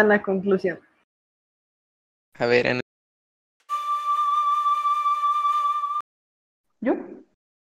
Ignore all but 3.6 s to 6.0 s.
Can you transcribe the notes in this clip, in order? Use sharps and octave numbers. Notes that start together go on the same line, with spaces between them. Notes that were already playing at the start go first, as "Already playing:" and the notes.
D6